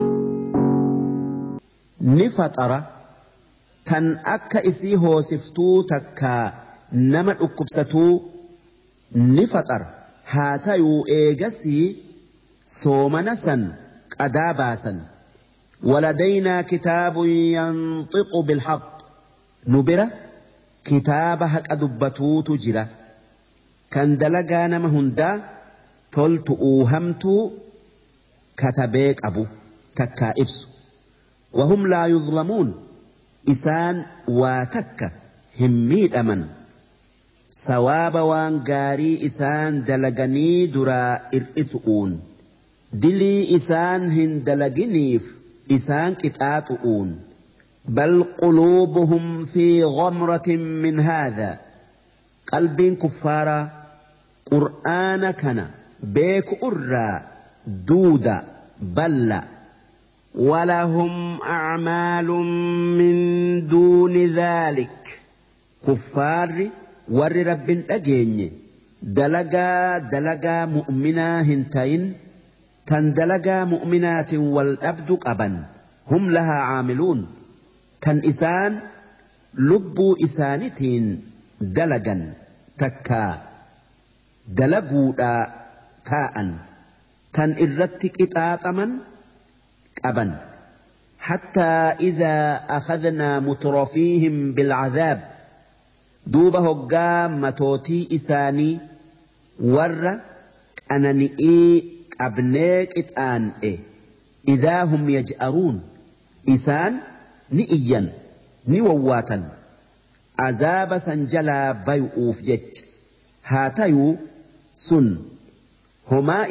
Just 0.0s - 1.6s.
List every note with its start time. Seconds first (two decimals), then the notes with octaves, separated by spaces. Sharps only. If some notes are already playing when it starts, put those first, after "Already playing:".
Already playing: C#3 F#3 A#3 G#4
0.54 C#3 F#3 A#3 F#4